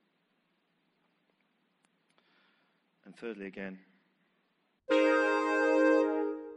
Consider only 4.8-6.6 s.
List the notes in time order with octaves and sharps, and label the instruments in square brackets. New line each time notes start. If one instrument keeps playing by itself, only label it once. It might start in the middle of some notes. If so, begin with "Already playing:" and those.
[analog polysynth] D#4 G#4 A#4 [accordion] C5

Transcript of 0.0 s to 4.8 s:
And thirdly, again,